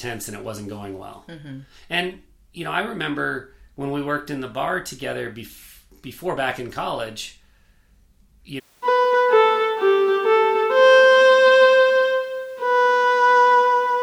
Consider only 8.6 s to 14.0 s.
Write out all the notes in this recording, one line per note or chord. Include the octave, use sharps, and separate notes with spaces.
B4
A4
G4
A4
C5
B4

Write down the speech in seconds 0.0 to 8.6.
tense and it wasn't going well. Mm-hmm. And you know, I remember when we worked in the bar together bef- before back in college. You